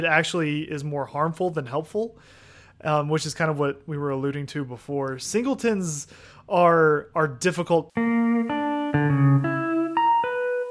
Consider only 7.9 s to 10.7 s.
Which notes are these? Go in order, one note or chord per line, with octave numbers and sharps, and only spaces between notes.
A#3
D4
D3
C#3
E4
A#5
B4